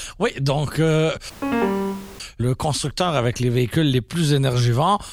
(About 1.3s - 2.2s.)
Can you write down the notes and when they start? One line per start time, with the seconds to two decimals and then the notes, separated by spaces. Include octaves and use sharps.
1.42 C#4
1.52 A#3
1.62 G3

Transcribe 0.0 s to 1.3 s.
oui, donc euh,